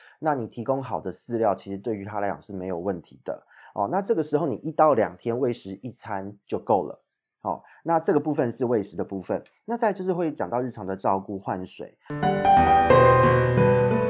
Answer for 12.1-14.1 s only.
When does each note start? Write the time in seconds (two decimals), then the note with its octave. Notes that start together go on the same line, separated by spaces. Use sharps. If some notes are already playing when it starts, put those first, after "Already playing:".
Already playing: D3
12.23 G3 F#5
12.45 G5
12.56 E2
12.67 G5
12.90 B2 C5
13.23 B2
13.57 G2 B4
13.90 A3 B4